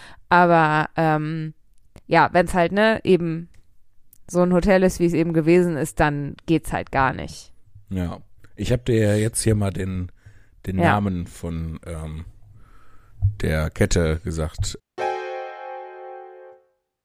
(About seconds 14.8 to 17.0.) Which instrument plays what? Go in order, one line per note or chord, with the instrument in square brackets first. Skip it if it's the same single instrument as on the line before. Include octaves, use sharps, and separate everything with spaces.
[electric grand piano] F#4 A4 C5 D#5 G5 G#5